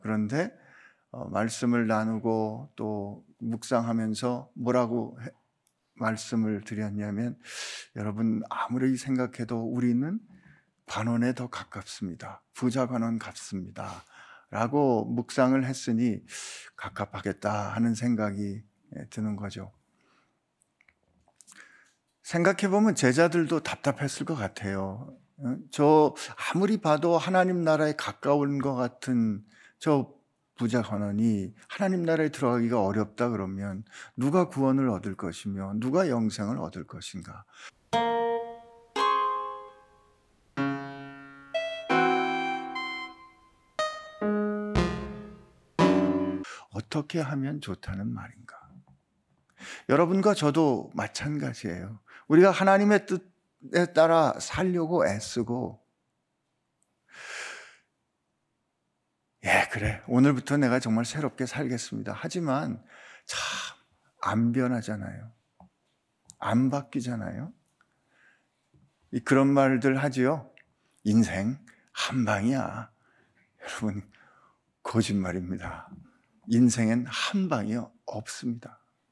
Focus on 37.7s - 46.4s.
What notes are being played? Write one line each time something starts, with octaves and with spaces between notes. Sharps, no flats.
A#3
G#4 C5 C6 C#6
C#3
E5
E3 C4 F#4 G5
C6
D#5
G#3
C2 F3
F#2 E3 F#3 D4 B5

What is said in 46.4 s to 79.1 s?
어떻게 하면 좋다는 말인가? 여러분과 저도 마찬가지예요. 우리가 하나님의 뜻에 따라 살려고 애쓰고, 예, 그래. 오늘부터 내가 정말 새롭게 살겠습니다. 하지만 참 안 변하잖아요. 안 바뀌잖아요. 그런 말들 하지요. 인생 한 방이야. 여러분, 거짓말입니다. 인생엔 한 방이 없습니다.